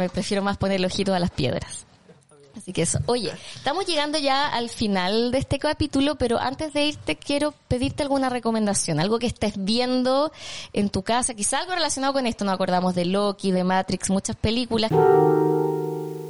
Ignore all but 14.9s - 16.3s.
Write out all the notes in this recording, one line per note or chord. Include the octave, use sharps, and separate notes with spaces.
D#3 F#4 G4 A4 A#4